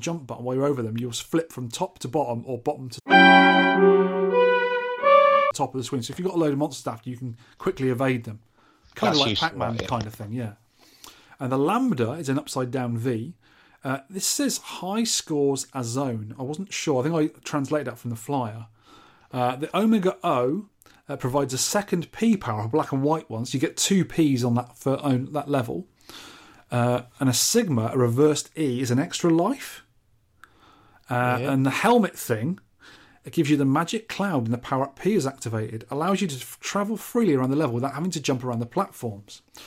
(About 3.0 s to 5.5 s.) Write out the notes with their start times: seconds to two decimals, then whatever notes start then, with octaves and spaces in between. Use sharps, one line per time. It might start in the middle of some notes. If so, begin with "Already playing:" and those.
3.10 F#3 C#4 E4 G5 B5
3.73 F#3 G4
4.31 B4
5.03 C#5 D5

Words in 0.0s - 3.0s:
jump button while you're over them, you'll flip from top to bottom or bottom to